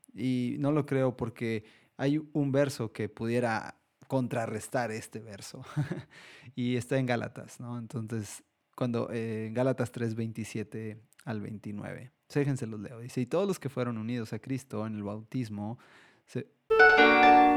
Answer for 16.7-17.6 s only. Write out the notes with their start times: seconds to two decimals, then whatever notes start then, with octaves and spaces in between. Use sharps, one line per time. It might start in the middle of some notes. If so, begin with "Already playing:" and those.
Already playing: A4
16.79 F#5
16.89 F#5
16.97 A#3 D4 F#4 G5
17.23 A5